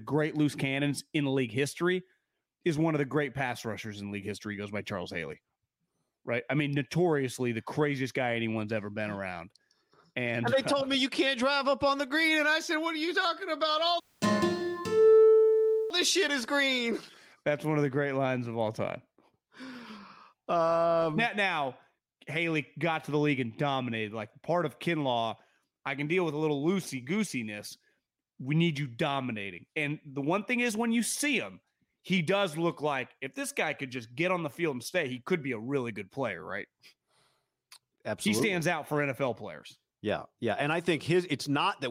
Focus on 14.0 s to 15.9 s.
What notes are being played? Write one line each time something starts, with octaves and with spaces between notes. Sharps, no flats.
A2 G#3 F4 D#5
F4
A4